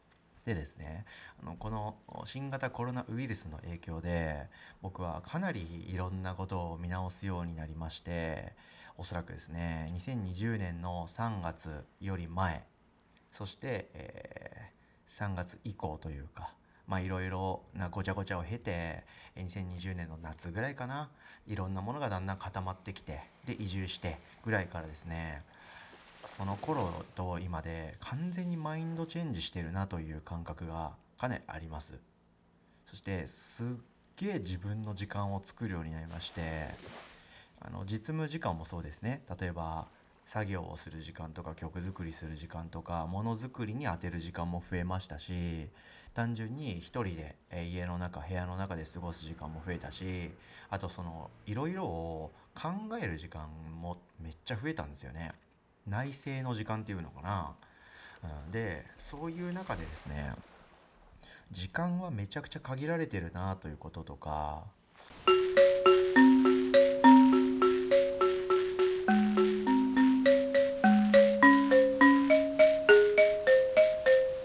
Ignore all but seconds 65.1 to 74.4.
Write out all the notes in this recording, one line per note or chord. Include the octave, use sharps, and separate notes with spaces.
F#4
C#5
F#4
C4
F#4
C#5
C4
F#4
F#4
C#5
F#4
F#4
F#4
G#3
F#4
C4
C4
C#5
C#5
G#3
C#5
C#4
C5
C#4
D#5
D#5
G#4
D#5
C5
D#5
C5